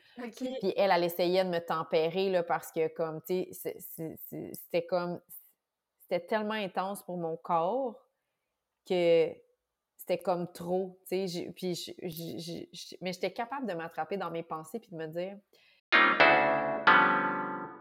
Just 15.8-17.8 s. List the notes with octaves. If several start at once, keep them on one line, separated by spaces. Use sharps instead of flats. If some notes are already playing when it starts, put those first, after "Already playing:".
G3 A#3 C4 C#4 D#4 F4
D2 C#3 D4 E4 F#4 C5
D3 F3 G3 B3 C#4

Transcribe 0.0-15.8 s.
OK. Puis elle, elle essayait de me tempérer, là, parce que, comme, c'était comme... C'était tellement intense pour mon corps que c'était comme trop, tu sais. j'ai- Puis, mais j'étais capable de m'attraper dans mes pensées puis de me dire,